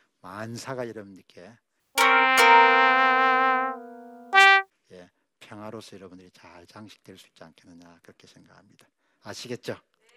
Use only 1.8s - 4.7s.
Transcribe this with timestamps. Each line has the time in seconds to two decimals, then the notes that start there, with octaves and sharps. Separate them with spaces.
1.98 C4 C#4 A#4
2.38 A#3 B3 A#4
4.33 G4